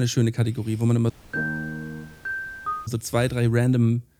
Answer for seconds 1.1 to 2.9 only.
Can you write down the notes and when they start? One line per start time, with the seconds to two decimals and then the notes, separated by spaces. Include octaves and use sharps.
1.33 D#2 D#3 A#3 G6
2.25 G6
2.66 D#6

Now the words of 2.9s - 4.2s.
so zwei, drei random,